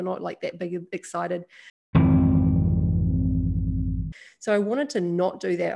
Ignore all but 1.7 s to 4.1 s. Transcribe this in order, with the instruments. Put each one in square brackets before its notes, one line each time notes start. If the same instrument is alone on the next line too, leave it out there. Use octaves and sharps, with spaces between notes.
[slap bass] G#1 F2 C3 E3